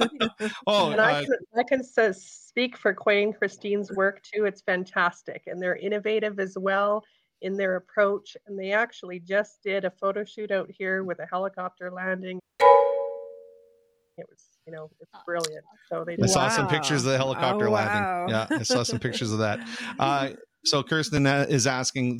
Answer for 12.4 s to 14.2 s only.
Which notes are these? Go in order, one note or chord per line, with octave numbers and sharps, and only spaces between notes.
A#4 B4 C#5 G#5 B5